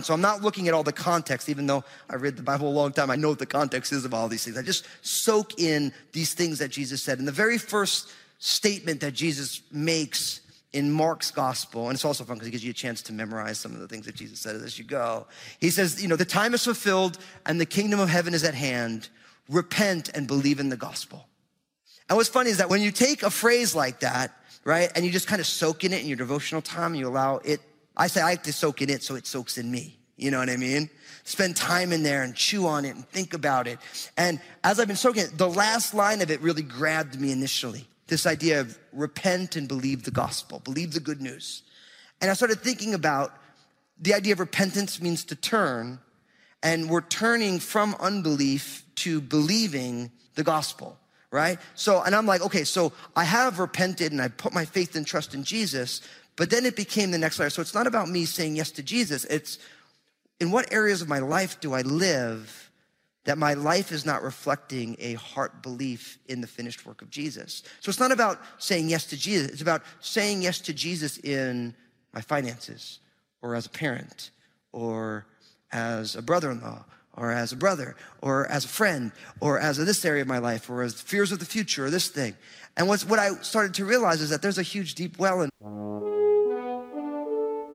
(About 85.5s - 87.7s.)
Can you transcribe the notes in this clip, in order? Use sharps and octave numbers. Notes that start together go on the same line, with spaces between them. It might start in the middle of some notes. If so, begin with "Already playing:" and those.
G#2
G#4
B3
D4
A4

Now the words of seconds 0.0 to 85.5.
So I'm not looking at all the context, even though I read the Bible a long time. I know what the context is of all these things. I just soak in these things that Jesus said. And the very first statement that Jesus makes in Mark's gospel, and it's also fun because it gives you a chance to memorize some of the things that Jesus said as you go. He says, you know, the time is fulfilled and the kingdom of heaven is at hand. Repent and believe in the gospel. And what's funny is that when you take a phrase like that, right? And you just kind of soak in it in your devotional time. You allow it. I say I like to soak in it so it soaks in me. You know what I mean? Spend time in there and chew on it and think about it. And as I've been soaking it, the last line of it really grabbed me initially. This idea of repent and believe the gospel, believe the good news. And I started thinking about the idea of repentance means to turn, and we're turning from unbelief to believing the gospel right? So, and I'm like, okay, so I have repented and I put my faith and trust in Jesus, but then it became the next layer. So it's not about me saying yes to Jesus. It's in what areas of my life do I live that my life is not reflecting a heart belief in the finished work of Jesus. So it's not about saying yes to Jesus. It's about saying yes to Jesus in my finances or as a parent or as a brother-in-law or as a brother or as a friend or as a this area of my life or as fears of the future or this thing. And what's, what I started to realize is that there's a huge deep well in